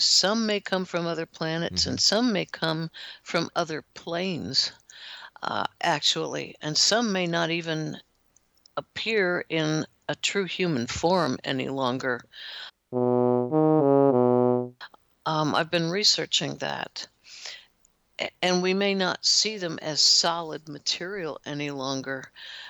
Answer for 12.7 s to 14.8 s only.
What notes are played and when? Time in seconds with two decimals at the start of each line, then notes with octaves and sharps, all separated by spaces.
12.93 B2
13.52 D#3
13.81 C#3
14.11 B2